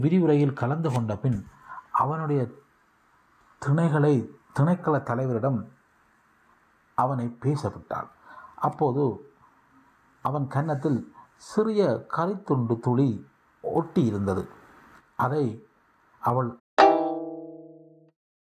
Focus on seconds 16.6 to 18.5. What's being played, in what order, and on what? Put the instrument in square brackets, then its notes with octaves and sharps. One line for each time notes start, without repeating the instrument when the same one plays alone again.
[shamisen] D#3 E3 G4